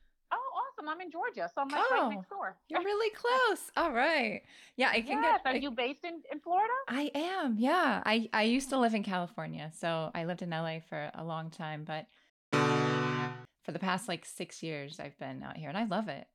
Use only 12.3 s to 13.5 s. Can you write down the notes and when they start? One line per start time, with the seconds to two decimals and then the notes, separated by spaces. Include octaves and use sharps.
12.53 B2 D3 B3